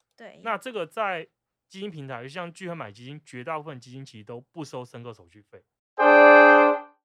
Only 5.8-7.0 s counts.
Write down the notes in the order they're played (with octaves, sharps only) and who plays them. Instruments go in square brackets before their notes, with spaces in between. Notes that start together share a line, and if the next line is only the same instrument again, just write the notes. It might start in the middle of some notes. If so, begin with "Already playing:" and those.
[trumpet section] D4 G#4 C5 D5 G5